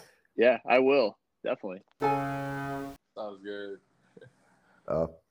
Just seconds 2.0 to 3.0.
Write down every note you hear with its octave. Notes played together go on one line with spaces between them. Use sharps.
C#3 A4 G#5